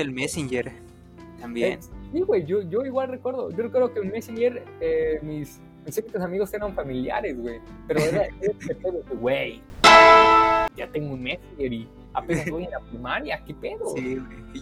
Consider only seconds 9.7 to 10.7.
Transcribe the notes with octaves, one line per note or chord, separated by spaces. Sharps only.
E4 G#4 A4 E5